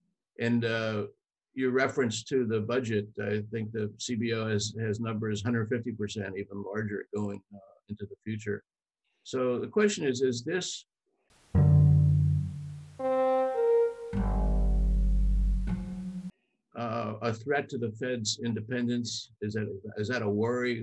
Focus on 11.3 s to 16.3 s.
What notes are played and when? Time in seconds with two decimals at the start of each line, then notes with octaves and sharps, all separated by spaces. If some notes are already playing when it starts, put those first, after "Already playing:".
11.55 F#2 D3
13.00 C4
13.55 A#4
14.13 G1 F#3
15.67 F3 F#3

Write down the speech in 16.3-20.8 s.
uh, a threat to the Fed's independence? Is that, is that a worry?